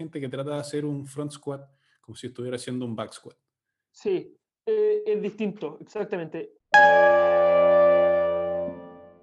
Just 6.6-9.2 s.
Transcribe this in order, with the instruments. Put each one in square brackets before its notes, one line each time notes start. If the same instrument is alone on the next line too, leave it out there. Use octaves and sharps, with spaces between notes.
[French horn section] F2 D5 [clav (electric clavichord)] G#5